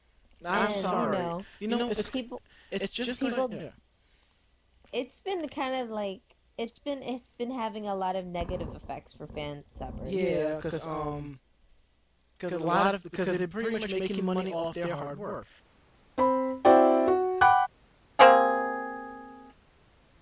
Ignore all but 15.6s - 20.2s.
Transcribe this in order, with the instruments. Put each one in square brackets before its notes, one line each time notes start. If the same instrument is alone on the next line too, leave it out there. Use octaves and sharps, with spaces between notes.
[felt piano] C4 B5
C4 E4 F#4 D5 G5
F#4
F#5 G5 B5 D6 F#6
[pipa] A#3 C4 G4 G#4